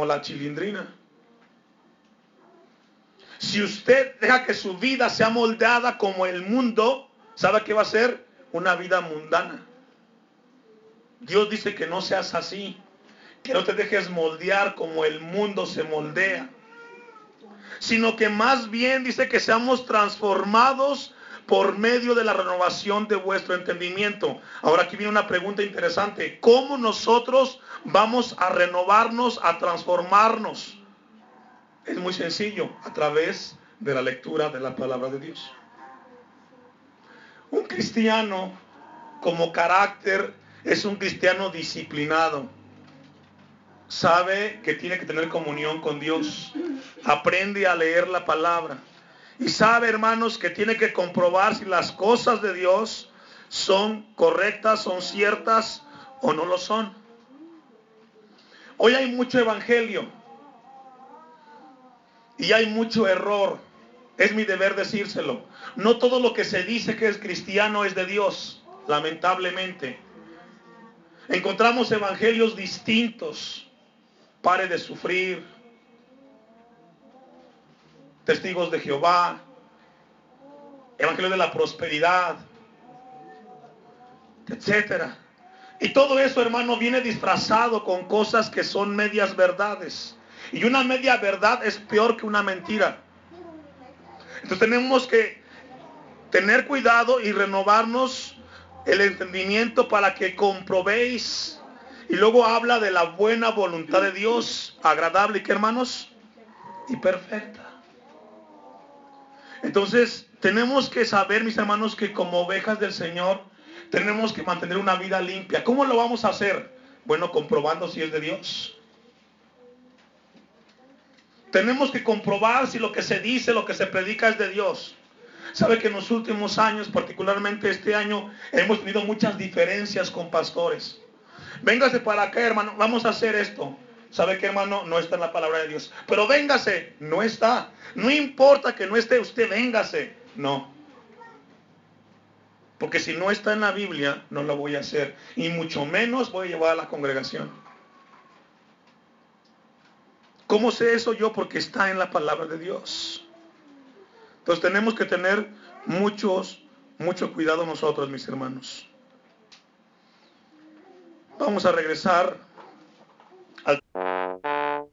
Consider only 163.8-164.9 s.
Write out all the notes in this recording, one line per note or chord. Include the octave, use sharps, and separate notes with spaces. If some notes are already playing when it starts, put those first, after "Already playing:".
F#2
D3